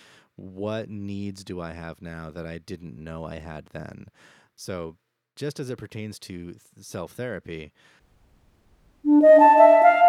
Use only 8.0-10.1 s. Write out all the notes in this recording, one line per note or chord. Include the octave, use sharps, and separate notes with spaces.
D4
D#5
A5
E5
F5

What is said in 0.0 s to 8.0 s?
What needs do I have now that I didn't know I had then? So, just as it pertains to self therapy,